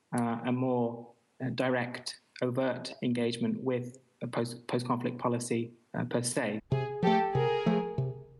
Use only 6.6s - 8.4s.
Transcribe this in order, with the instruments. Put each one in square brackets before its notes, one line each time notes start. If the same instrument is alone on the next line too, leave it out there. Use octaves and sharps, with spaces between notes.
[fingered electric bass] C3 [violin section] G#4
[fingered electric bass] F3 A3 [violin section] G4 A4
[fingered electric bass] C3 [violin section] G#4 A#4
[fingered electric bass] F3 A3
C3